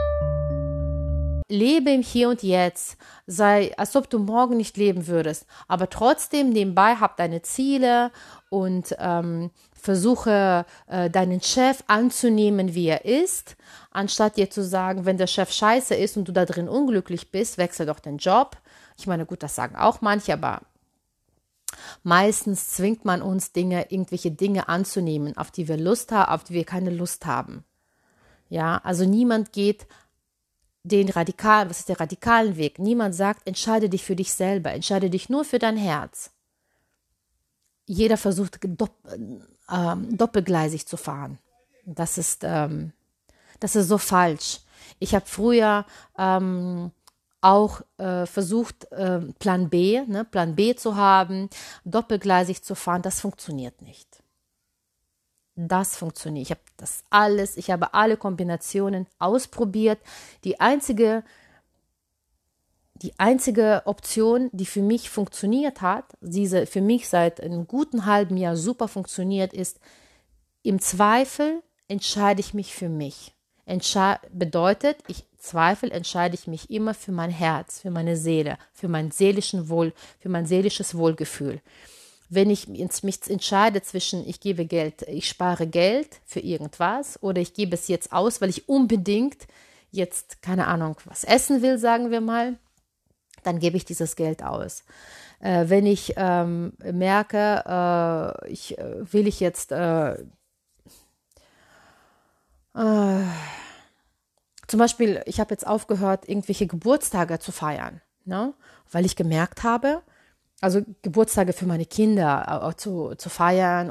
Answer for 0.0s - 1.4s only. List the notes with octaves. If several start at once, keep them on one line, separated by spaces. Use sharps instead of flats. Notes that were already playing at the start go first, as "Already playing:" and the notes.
Already playing: D2 D5
D3
C#4
D2
D2